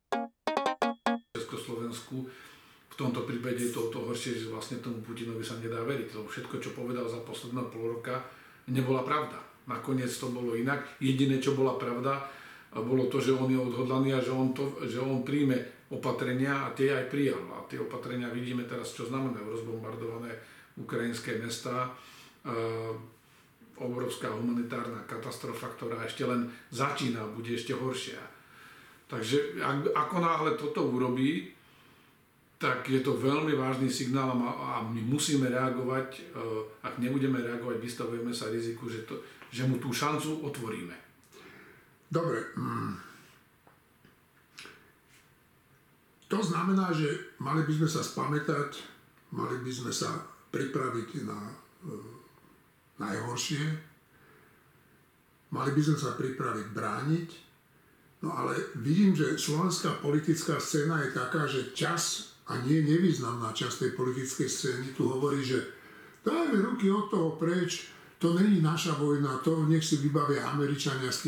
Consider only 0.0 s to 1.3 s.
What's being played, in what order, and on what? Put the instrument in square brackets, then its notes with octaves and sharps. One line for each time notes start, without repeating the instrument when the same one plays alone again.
[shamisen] A#3 C#4
D#4
C#4
C4 D#4
A#3 C#4
A#3 C#4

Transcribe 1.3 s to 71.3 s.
Československu. V tomto prípade je to o to horšie, že vlastne tomu Putinovi sa nedá veriť, lebo všetko, čo povedal za posledného pol roka, nebola pravda. Nakoniec to bolo inak. Jediné, čo bola pravda, bolo to, že on je odhodlaný a že on, to, že on príjme opatrenia a tie aj prijal. A tie opatrenia vidíme teraz, čo znamenajú rozbombardované ukrajinské mesta. obrovská humanitárna katastrofa, ktorá ešte len začína, bude ešte horšia. Takže ak, ako náhle toto urobí, tak je to veľmi vážny signál a my musíme reagovať. Ak nebudeme reagovať, vystavujeme sa riziku, že, to, že mu tú šancu otvoríme. Dobre. Mm. To znamená, že mali by sme sa spamätať, mali by sme sa pripraviť na e, najhoršie, mali by sme sa pripraviť brániť, no ale vidím, že slovenská politická scéna je taká, že čas a nie nevýznamná časť tej politickej scény tu hovorí, že dajme ruky od toho preč, to není naša vojna, to nech si vybavia Američania s